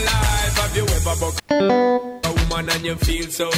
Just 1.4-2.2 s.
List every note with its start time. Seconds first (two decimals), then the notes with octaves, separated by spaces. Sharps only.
1.51 D4
1.60 G3
1.70 B3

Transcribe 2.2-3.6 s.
a woman and you feel so